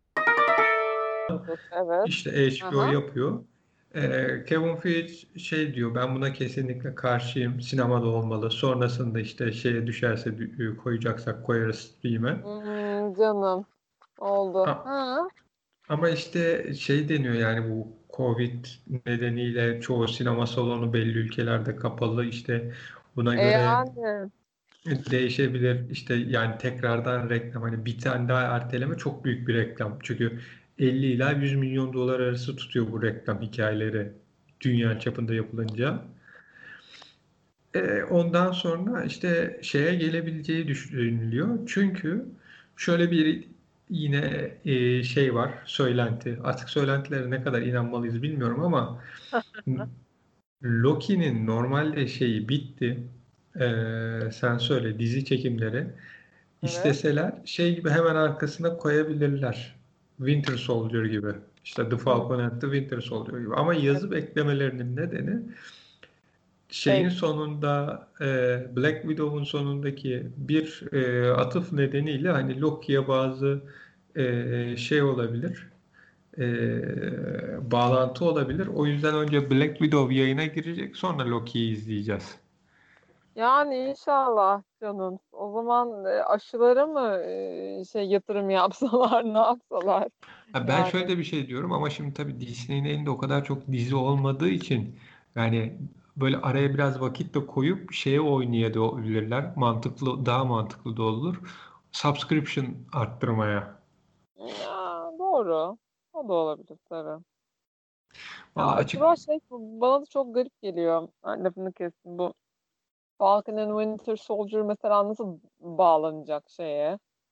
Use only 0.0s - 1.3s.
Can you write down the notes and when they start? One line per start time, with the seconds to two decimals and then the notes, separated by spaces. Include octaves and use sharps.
0.17 D#5
0.27 A#4
0.37 D5
0.48 E5
0.58 A4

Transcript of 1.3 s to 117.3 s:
Doğrudur. Evet. İşte HBO Aha. yapıyor. Ee, Kevin Feige şey diyor ben buna kesinlikle karşıyım. Sinemada olmalı. Sonrasında işte şeye düşerse dü- koyacaksak koyarız stream'e. Hmm, canım. Oldu. A- Ha. Ama işte şey deniyor yani bu Covid nedeniyle çoğu sinema salonu belli ülkelerde kapalı. İşte buna E göre yani. değişebilir. İşte yani tekrardan reklam hani bir tane daha erteleme çok büyük bir reklam. Çünkü 50 ila 100 milyon dolar arası tutuyor bu reklam hikayeleri dünya çapında yapılınca. E, ondan sonra işte şeye gelebileceği düşünülüyor. Çünkü şöyle bir yine e, şey var, söylenti. Artık söylentilere ne kadar inanmalıyız bilmiyorum ama Loki'nin normalde şeyi bitti. E, sen söyle dizi çekimleri. Evet. İsteseler şey gibi hemen arkasına koyabilirler. Winter Soldier gibi. İşte The Falcon and the Winter Soldier gibi. Ama yazıp eklemelerinin nedeni şeyin Şey. sonunda e, Black Widow'un sonundaki bir e, atıf nedeniyle hani Loki'ye bazı e, şey olabilir e, bağlantı olabilir. O yüzden önce Black Widow yayına girecek sonra Loki'yi izleyeceğiz. Yani inşallah canım. O zaman e, aşılara mı e, şey yatırım yapsalar, ne yapsalar? Ha, ben Yani. şöyle bir şey diyorum ama şimdi tabii Disney'in elinde o kadar çok dizi olmadığı için yani böyle araya biraz vakit de koyup şeye oynayabilirler. Mantıklı, daha mantıklı da olur. Subscription arttırmaya. Ya, doğru. O da olabilir tabii. Vallahi açık acaba şey bana da çok garip geliyor. Lafını kestim bu. Falcon and Winter Soldier mesela nasıl bağlanacak şeye?